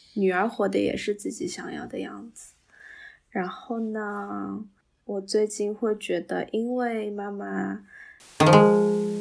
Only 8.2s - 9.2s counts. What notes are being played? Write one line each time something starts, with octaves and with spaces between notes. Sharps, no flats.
D#3
F3
G#3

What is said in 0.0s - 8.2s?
女儿活的也是自己想要的样子。然后呢，我最近会觉得，因为妈妈